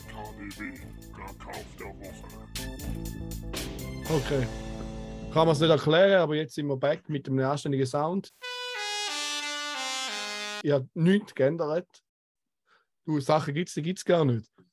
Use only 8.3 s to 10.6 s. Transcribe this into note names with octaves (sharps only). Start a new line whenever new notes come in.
B4
G#4
D4
D4
C4
G#3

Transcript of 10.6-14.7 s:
Ich habe nichts geändert. Du, Sachen gibt es, die gibt es gar nicht.